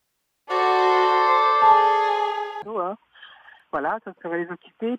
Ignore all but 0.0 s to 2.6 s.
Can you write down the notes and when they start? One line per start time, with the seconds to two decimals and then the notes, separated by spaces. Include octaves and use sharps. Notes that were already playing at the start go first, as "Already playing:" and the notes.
0.50 F#4 A4 C5 D5
1.62 G#4 A5